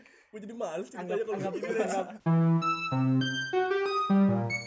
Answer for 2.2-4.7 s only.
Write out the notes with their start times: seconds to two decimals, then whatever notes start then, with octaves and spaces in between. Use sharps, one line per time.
2.26 E3
2.62 E6
2.92 C3
3.21 G6
3.53 F#4
3.70 G4
3.86 D#6
4.10 G3
4.28 A#2
4.50 C#7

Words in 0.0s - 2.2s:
Gua jadi males anggap kalau anggap, begini. anggap